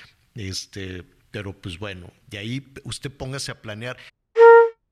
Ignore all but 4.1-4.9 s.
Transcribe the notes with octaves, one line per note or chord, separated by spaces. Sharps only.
A#4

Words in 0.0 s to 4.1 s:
Este, pero pues bueno, de ahí usted póngase a planear.